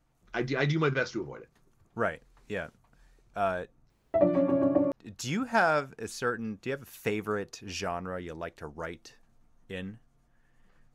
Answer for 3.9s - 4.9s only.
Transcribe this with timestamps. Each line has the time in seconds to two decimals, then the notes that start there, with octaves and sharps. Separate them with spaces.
4.14 E5
4.21 F3 D4 D5
4.34 C#4 C#5
4.48 F3 C#4 C#5
4.61 C#4 C#5
4.75 C#4 D4 D5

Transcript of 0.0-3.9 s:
I do I do my best to avoid it. Right. Yeah. Uh,